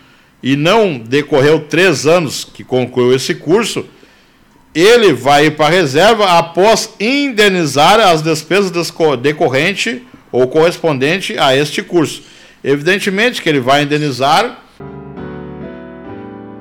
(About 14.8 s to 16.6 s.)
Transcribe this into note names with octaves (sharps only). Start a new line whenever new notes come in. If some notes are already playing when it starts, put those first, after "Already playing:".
Already playing: D2 C#3 G3
D2 D3 F#3 B3 F#4
F#3 B3 E4 B4
A2 G3 B3 D4 G4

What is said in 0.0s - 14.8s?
e não decorreu três anos que concluiu esse curso, ele vai para a reserva após indenizar as despesas decorrente ou correspondente a este curso. Evidentemente que ele vai indenizar